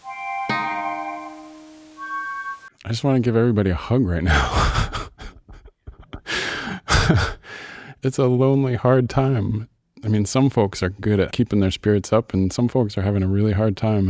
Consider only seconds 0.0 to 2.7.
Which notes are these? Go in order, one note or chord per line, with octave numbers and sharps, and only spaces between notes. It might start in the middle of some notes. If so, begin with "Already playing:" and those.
F5 G5 C6
D#4
C#6 G6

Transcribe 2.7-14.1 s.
I just want to give everybody a hug right now. it's a lonely, hard time. I mean, some folks are good at keeping their spirits up, and some folks are having a really hard time.